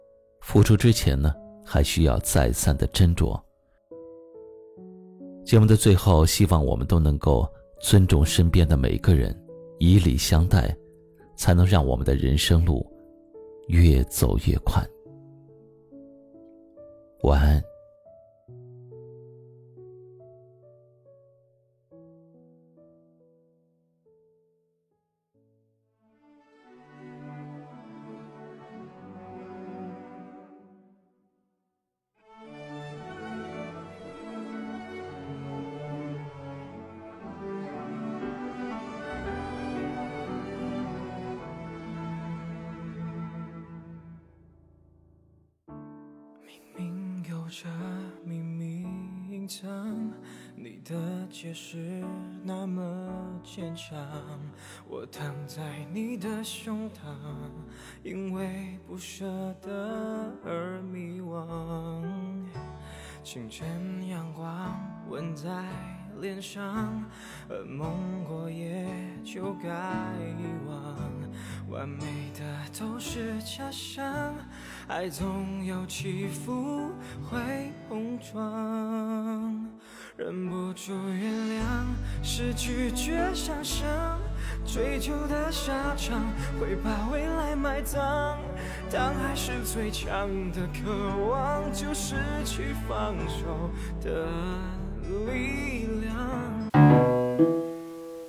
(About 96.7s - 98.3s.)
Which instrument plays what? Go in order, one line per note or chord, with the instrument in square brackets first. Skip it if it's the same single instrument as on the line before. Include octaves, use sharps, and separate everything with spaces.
[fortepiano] D2
B2
E3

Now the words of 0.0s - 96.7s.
付出之前呢，还需要再三的斟酌。节目的最后，希望我们都能够尊重身边的每个人，以礼相待，才能让我们的人生路越走越宽。晚安。这秘密隐藏，你的解释那么坚强。我躺在你的胸膛，因为不舍得而迷惘。清晨阳光吻在脸上，噩梦过夜就该遗忘。完美的都是假象。爱总有起伏，会碰撞，忍不住原谅，是拒绝想象，追求的下场会把未来埋葬。当爱是最强的渴望，就失去放手的力量。